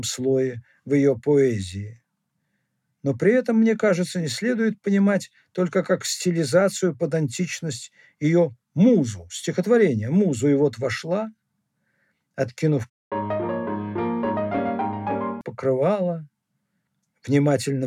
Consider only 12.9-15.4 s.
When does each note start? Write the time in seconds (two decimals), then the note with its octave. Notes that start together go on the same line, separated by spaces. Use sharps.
13.12 G#2 C#5
13.30 D#5
13.39 F3 A#3
13.49 C#5
13.67 G#2
13.95 F3 A#3
14.23 G#2 C#5
14.37 D#5
14.51 G3 A#3 C#4 F5
14.65 F5
14.79 G#2 G5
14.93 A#5
15.07 G3 A#3 C#4 G#5
15.21 C6